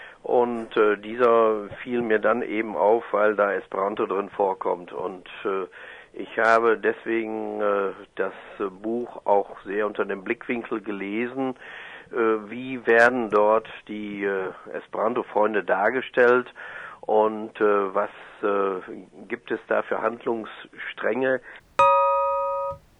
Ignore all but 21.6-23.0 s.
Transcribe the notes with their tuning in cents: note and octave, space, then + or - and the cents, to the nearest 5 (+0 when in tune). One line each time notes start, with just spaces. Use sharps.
C#5 +0 A#5 +45 D#6 +5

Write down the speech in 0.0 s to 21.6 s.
Und äh, dieser fiel mir dann eben auf, weil da Esperanto drin vorkommt. Und äh, ich habe deswegen äh, das Buch auch sehr unter dem Blickwinkel gelesen, wie werden dort die äh, Esperanto-Freunde dargestellt und äh, was äh, gibt es da für Handlungsstränge?